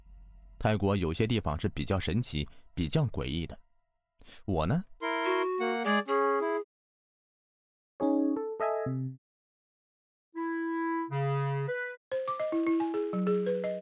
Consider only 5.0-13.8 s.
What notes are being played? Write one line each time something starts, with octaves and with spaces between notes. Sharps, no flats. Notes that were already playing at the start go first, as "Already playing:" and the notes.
E4 A#4 C6
F#4
A#3 F#5
G#3 G#4 D5
C#4 G#4
E4
C#4 D#4 G#4 C#5
A4
A4 D#5 E5 G#5
C3
E4
C#3
B4
C5
D6
D#5
E4
E4
G#5
G#4
F#3
G#4
B4
D#5